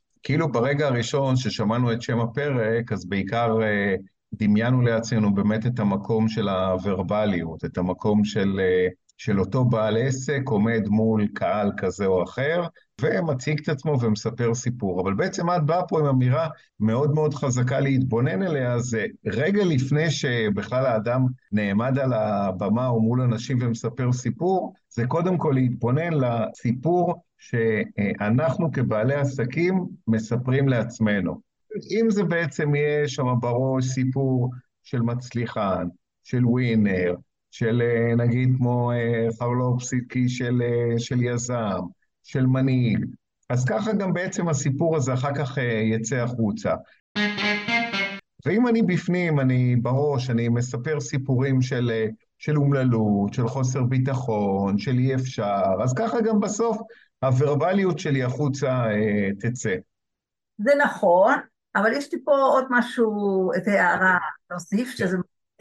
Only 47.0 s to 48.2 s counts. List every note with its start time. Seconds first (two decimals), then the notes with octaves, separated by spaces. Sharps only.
47.16 G#3
47.38 G3
47.43 G#3
47.68 A#3
47.93 G3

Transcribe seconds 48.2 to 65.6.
ואם אני בפנים, אני בראש, אני מספר סיפורים של, של אומללות, של חוסר ביטחון, של אי אפשר, אז ככה גם בסוף הוורבליות שלי החוצה אה, תצא. זה נכון, אבל יש לי פה עוד משהו, את הערה להוסיף, שזה